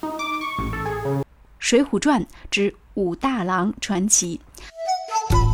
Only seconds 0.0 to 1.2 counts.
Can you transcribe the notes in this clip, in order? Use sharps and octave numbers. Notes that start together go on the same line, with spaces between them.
D#4
D6
C#6
A1
A4
G#4
C#3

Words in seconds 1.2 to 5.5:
《水浒传之武大郎传奇》。